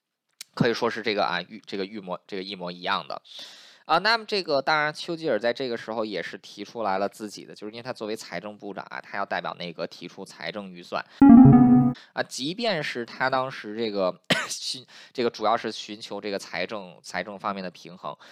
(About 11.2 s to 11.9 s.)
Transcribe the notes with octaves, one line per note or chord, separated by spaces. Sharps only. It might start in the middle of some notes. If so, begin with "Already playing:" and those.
C#4
A#3
C4
C#3
B3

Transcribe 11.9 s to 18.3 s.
啊，即便是他当时这个寻这个主要是寻求这个财政财政方面的平衡。